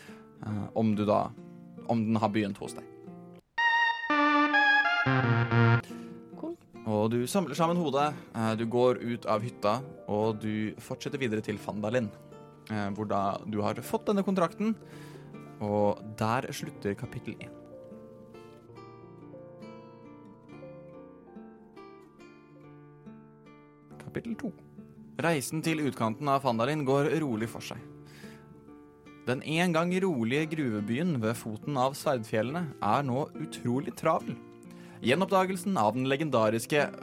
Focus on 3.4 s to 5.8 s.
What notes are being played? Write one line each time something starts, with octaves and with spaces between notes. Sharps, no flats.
A#5
D4
G#5
F5
C3
A#2
A#2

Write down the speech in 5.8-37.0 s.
Cool. Og du samler sammen hodet, eh, du går ut av hytta, og du fortsetter videre til Fandalin. Hvor da du har fått denne kontrakten, og der slutter kapittel én. Kapittel to. Reisen til utkanten av Fandalin går rolig for seg. Den en gang rolige gruvebyen ved foten av Sverdfjellene er nå utrolig travel. Gjenoppdagelsen av den legendariske